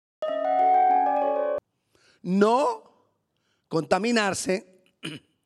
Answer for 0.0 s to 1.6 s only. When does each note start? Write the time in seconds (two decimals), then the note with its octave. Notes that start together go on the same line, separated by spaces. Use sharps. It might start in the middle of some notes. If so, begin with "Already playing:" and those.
0.22 D#5
0.28 C#4 E5
0.45 F#5
0.59 F#4 A4 F#5
0.74 G5
0.90 C#4 G#5
1.06 D5
1.16 D5
1.21 F#4 A4 C#5
1.36 C5